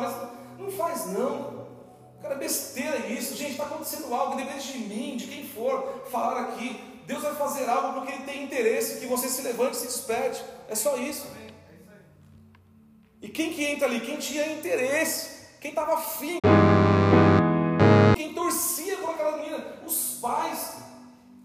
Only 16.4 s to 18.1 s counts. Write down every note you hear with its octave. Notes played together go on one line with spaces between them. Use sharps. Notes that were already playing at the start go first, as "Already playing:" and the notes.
G2 E3 G#3 B3 D#4 G#4
E3 G#3 B3 D#4 G#4
G#2 C#3 E3 A#3 D#4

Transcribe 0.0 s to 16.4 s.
mas Não faz não. Cara, é besteira isso. Gente, está acontecendo algo, independente de mim, de quem for falar aqui. Deus vai fazer algo porque Ele tem interesse que você se levante e se desperte. É só isso. E quem que entra ali? Quem tinha interesse, quem estava afim,